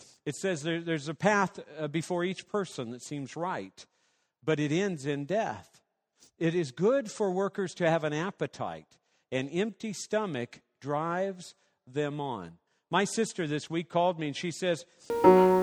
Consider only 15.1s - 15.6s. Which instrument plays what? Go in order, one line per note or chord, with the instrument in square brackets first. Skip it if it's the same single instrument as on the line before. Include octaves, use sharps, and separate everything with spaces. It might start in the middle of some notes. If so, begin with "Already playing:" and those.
Already playing: [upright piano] A#4
F#3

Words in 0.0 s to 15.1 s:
It says there, there's a path uh, before each person that seems right but it ends in death. It is good for workers to have an appetite. An empty stomach drives them on. My sister this week called me and she says,